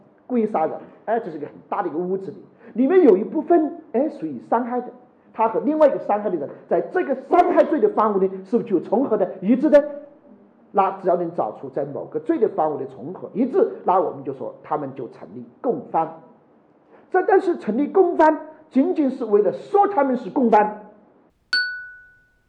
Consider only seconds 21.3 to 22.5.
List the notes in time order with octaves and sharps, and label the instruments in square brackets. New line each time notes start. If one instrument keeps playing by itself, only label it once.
[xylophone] F#6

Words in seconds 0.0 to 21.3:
故意杀人，哎，这是一个很大的一个屋子里，里面有一部分哎属于伤害的，他和另外一个伤害的人在这个伤害罪的范围内是不是就重合的一致的？那只要能找出在某个罪的范围的重合一致，那我们就说他们就成立共犯。这但是成立共犯，仅仅是为了说他们是共犯，